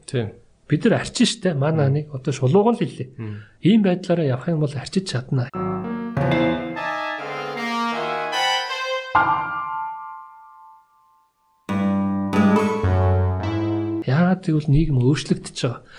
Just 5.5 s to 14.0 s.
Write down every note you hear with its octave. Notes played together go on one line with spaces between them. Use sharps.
G#1 F#3 E6
A#3
E2 C#3 F3
E4 C5 F5
D#4 D5 E5 G#5 A5
D3 G#3 B3 C4 G#4 F5
A#3
D#3 F4 F#4 E5 G#5
A#4 C5 F#5 G5 A5 B5
C5
A5 C6 D6 F6
G2
G2 G#3
A4 B5 C#6
F#2
G#2 E4